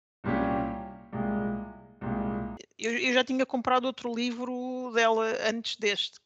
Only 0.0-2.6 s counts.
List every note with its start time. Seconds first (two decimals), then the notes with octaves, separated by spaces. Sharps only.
0.24 C2 A#2 G3 C#4 G4
1.12 C2 A#2 G#3
2.01 C2 A#2 G#3